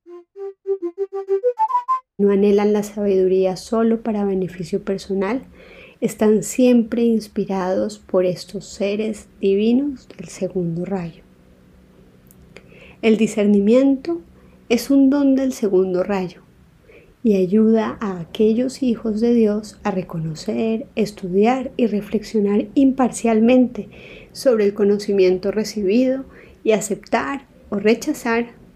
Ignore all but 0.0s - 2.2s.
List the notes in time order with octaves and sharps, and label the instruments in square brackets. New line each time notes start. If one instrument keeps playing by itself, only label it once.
[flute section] F4
G4
G4
F4
G4
G4
G4
B4
A5
C6
B5
C6